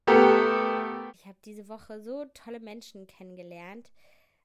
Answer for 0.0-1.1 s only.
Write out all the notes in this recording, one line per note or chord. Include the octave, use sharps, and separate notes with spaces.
A3 B3 G4 A4 A#4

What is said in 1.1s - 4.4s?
ich habe diese Woche so tolle Menschen kennengelernt,